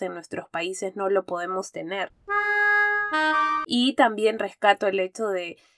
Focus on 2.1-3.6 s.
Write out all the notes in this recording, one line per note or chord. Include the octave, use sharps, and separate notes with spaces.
G#4
D#4
D6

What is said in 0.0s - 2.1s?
en nuestros países no lo podemos tener.